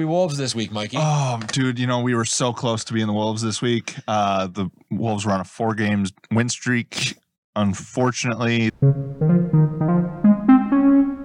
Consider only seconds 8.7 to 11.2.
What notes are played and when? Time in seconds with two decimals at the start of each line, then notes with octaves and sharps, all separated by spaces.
8.82 C#3
9.21 D#3
9.29 F3
9.53 D#3
9.81 D#3
9.88 F3
10.24 G#3
10.48 C4
10.72 C#4